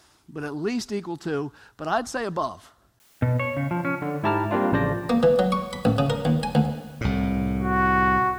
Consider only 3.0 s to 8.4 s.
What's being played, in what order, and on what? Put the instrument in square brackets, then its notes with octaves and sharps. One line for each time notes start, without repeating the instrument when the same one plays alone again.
[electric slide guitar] B2
C#5
C#3
F3
C#4
[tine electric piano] D3
G#2 E4 G4 A5 A#5 F6
G3 A#3 C4 D4 F4
A1 C#3 F3 C5 D5 A#6
[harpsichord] A#3
E3
F#3
C#6
B5
A1
C#3
A#4
D#2
G#5
D2
[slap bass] C2 A2
[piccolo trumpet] F#4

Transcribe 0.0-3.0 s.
but at least equal to, but I'd say above.